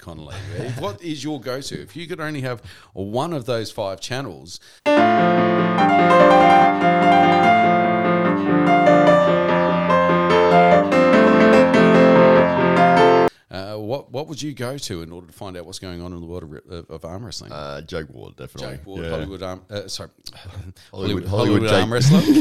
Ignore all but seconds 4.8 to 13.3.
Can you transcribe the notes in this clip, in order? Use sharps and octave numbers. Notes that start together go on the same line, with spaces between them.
D4
A2 F4
F3
A2
F3
G2 G5
F5
F3
C5
G2 D5
G5
F3 F5
G5
G2 F5
F3 F5
G2 F5
G5
F3 F5
G5
A2 F5
F3
A2
F3
G2
D3 F3
G2 F5
D3 F3 D5
F2 D5
F3
F2
F3
F2 C5
F3
F2 A4
F3 F5
G2 D5
F3 C4
G2 A3
C4
F3
A3
F2 C4
C3 F3 A3
F2 C4
C3 F3
F2
C3 F3
F2 F4
C3 F3 A4